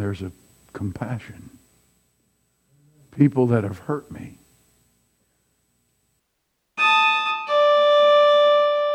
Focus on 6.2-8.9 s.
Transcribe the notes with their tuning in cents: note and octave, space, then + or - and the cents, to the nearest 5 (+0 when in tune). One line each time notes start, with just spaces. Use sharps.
A5 +0 D#6 +0
D5 +0 G5 +35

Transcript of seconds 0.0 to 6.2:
there's a compassion. People that have hurt me.